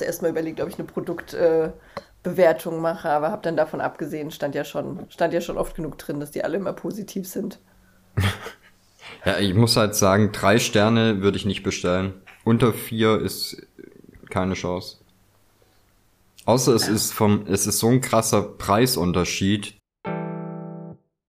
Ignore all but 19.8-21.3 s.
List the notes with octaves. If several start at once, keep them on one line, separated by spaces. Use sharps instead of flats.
E3 G3 A4